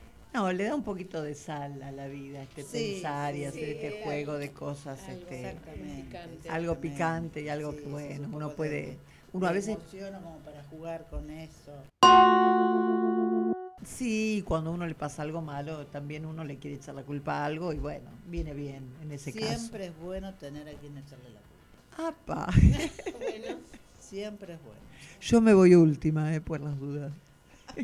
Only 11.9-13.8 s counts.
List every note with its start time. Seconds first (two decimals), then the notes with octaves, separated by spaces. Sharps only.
12.03 A3 F4 F#4 C6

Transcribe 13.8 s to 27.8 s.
sí, cuando a uno le pasa algo malo, también uno le quiere echar la culpa a algo y bueno, viene bien en ese Siempre es bueno tener a quien echarle la culpa. caso. ¡Apa! Bueno, Siempre es bueno. Yo me voy última, eh, por las dudas.